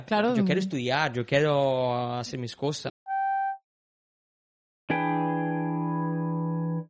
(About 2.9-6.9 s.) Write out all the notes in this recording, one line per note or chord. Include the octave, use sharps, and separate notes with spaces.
G5
E3 D4 G#4 B4 G5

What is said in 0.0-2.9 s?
claro. Yo quiero estudiar, yo quiero hacer mis cosas.